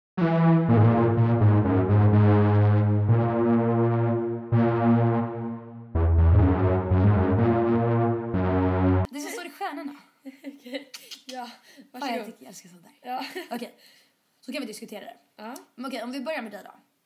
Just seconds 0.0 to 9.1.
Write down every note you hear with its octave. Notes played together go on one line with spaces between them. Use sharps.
F#3
E3
A#2
G#2
A#2
A#2
G#2
F#2
G#2
G#2
A#2
A#2
E2
E2
G#2
F#2
F#2
G#2
F#2
A#2
F#2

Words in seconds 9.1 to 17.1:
Det som står i stjärnorna. Okej. Ja. Fan, jag Varsågod. tycker jag älskar sånt där. Ja. Okej, så kan vi diskutera det. Ja. Men okej, om vi börjar med dig då.